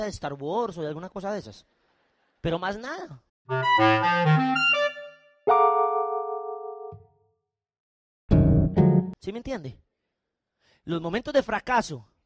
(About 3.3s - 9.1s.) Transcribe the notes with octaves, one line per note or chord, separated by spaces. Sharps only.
C3
B5
A2
F3
D#3
C4
F6
D5
G#4 A4 F5 F#5 A#5 D6
E1 C2 F#2 D#3
D3 F3 F#3 G#3